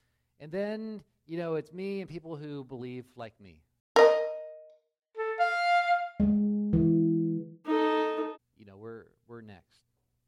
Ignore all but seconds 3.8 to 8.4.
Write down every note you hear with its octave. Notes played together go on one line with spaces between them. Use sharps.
A#4 D#5
A4
F5
G#3
E3
D#4 A4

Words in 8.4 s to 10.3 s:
You know, we're, we're next.